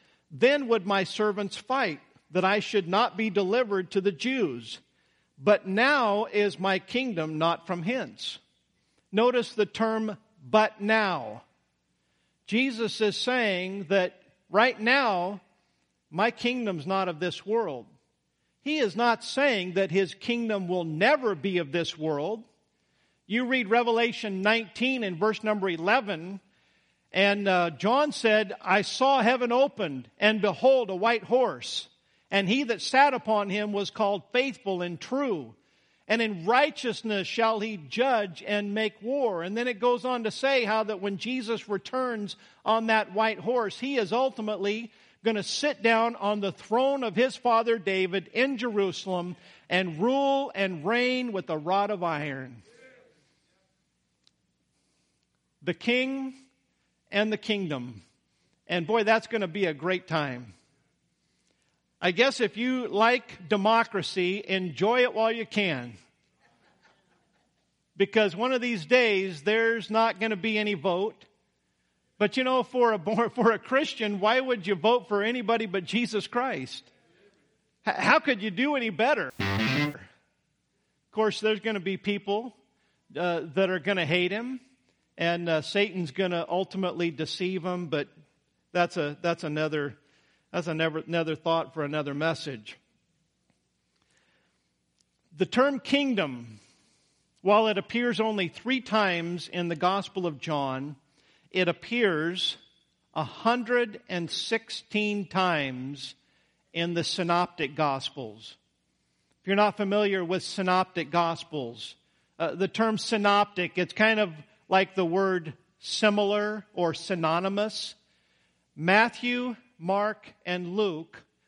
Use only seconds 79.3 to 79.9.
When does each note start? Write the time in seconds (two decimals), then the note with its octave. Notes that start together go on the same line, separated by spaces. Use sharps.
79.40 G2
79.58 A2
79.66 C3
79.74 D3